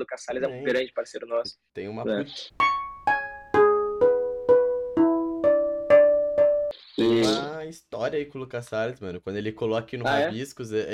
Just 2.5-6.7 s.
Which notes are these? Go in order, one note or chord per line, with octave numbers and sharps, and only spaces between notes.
C#6
G#5
G#4
B4
B4
E4
D5
D5
D5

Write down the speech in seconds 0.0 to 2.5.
O Lucas Salles é um grande parceiro nosso. Tem uma, é.